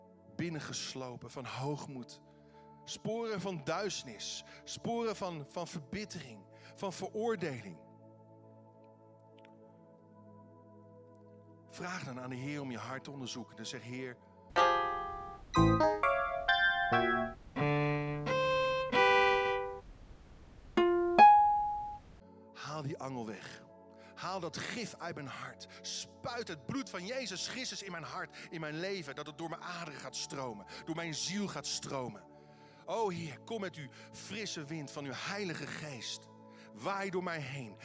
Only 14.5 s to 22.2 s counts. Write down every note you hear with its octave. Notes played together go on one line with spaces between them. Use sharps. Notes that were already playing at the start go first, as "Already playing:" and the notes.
F3 G4 G#4
A1 E3 C5 D#6 B6
D#4 G#4
C#5 E5 F5 D6
F5 G5 C6 G6 A6
A#2 F#4 E5 G5 G#6
D3
C5
G4 B4
F4
G#5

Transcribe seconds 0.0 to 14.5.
binnengeslopen van hoogmoed. Sporen van duisternis. Sporen van, van verbittering, van veroordeling. Vraag dan aan de Heer om je hart te onderzoeken. En zeg, Heer,